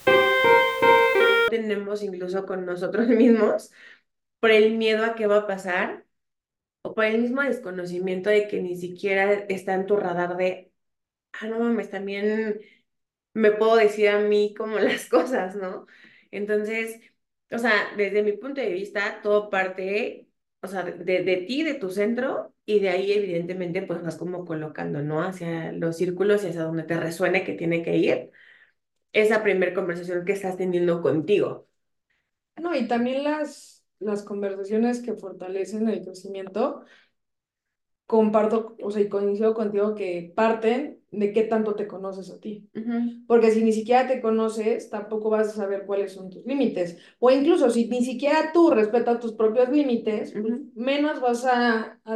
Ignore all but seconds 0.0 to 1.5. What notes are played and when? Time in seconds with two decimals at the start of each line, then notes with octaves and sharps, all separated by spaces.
0.07 G4 C5
0.44 A#4
0.82 A#4 C5
1.15 G4
1.20 A#4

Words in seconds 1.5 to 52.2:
tenemos incluso con nosotros mismos por el miedo a qué va a pasar o por el mismo desconocimiento de que ni siquiera está en tu radar de, ah, no mames, también me puedo decir a mí como las cosas, ¿no? Entonces, o sea, desde mi punto de vista, todo parte, o sea, de, de ti, de tu centro, y de ahí evidentemente pues vas como colocando, ¿no? Hacia los círculos y hacia donde te resuene que tiene que ir esa primera conversación que estás teniendo contigo. No, y también las, las conversaciones que fortalecen el crecimiento, comparto, o sea, y coincido contigo que parten de qué tanto te conoces a ti. Porque si ni siquiera te conoces, tampoco vas a saber cuáles son tus límites. O incluso si ni siquiera tú respetas tus propios límites, pues, menos vas a, a,